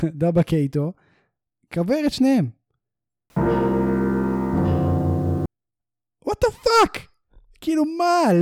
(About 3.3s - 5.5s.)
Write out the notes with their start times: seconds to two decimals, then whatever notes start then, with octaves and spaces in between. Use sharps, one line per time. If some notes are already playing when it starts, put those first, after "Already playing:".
3.36 C2 C3 F3 A#3
4.52 F#1 F2 D3 F3